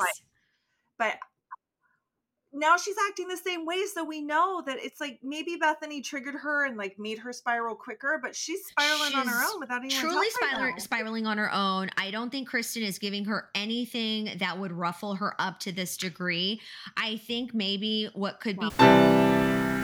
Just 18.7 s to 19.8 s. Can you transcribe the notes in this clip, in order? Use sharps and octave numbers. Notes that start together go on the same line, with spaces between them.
C3 E3 G3 A5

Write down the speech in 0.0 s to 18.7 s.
fight. But now she's acting the same way. So we know that it's like maybe Bethenny triggered her and like made her spiral quicker, but she's spiraling on her own without anyone's truly spiraling, spiraling on her own. I don't think Kristen is giving her anything that would ruffle her up to this degree. I think maybe what could No.